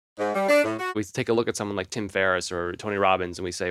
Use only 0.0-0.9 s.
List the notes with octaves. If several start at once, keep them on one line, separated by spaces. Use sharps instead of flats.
G#2
G3
D4
A2
F#4